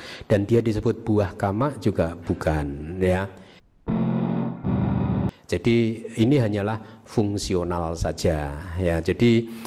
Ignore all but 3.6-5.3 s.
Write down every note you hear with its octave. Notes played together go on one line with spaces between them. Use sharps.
C3 F3 A3 A#3
D1 F2 B2 G3